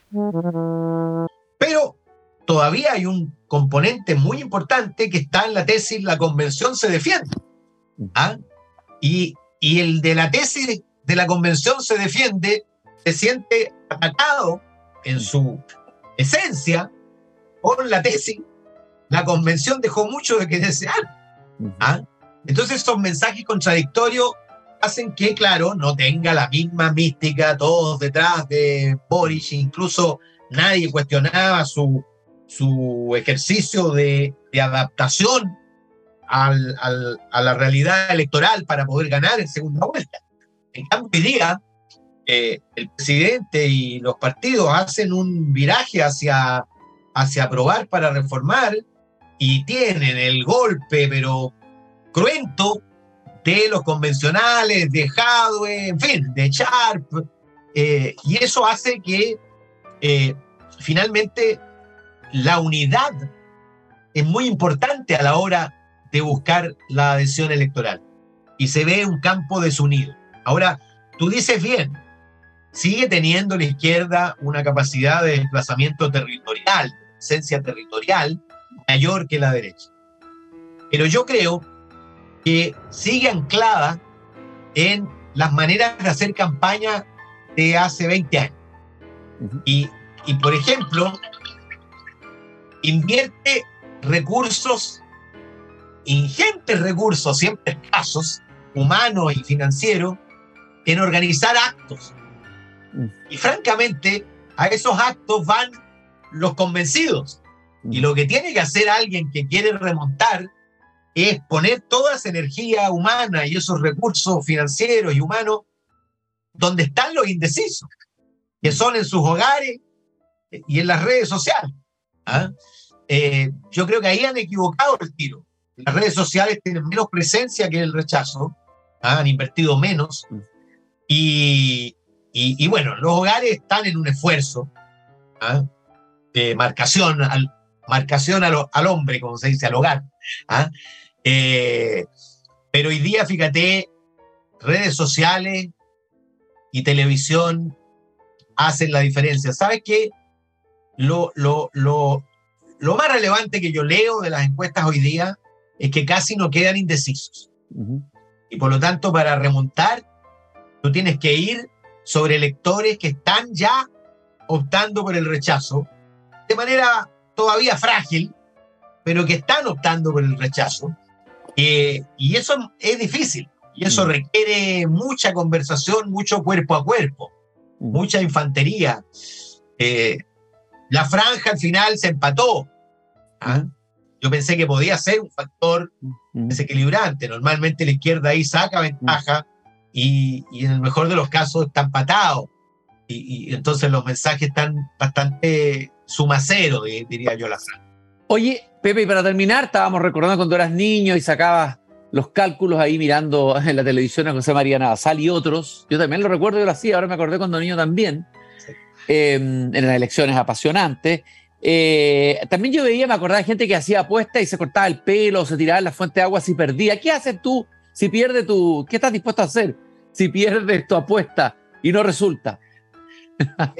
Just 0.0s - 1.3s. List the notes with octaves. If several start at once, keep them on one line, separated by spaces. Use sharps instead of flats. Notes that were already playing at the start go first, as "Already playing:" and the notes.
G#3
E3
F3
E3